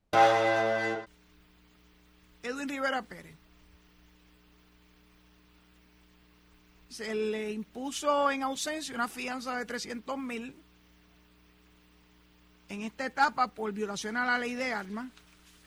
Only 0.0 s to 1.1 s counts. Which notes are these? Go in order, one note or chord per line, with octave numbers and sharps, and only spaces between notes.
A2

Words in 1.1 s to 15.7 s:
Edwin Rivera Pérez. Se le impuso en ausencia una fianza de 300 mil en esta etapa por violación a la ley de armas